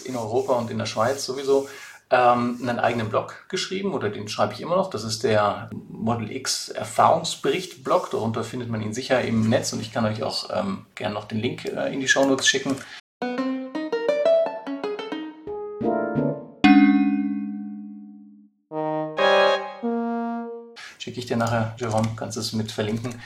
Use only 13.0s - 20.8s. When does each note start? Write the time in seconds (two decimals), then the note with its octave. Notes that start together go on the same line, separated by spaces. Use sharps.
13.22 B3
13.38 C4
13.75 D#4
13.92 A#4
14.08 D5
14.25 E5
14.46 A5
14.67 C#4
14.84 G#4
14.99 A4
15.12 D#4
15.47 G#4
15.81 A3 A#3 D4 E4 F4 A#4
16.15 D3 A#3 B3 C#4 D4 A4
16.64 G#3 C#4 D4 F#5 D#7
18.72 D#3
19.18 G3 C5 C#5 D#5 G#5
19.84 A#3